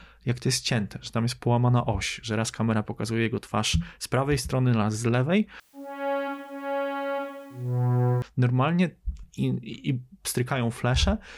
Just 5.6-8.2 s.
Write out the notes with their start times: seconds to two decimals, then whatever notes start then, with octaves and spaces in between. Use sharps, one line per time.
5.76 C#4
6.39 C#4
7.52 B2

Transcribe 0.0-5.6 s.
jak to jest cięte, że tam jest połamana oś, że raz kamera pokazuje jego twarz z prawej strony, raz z lewej.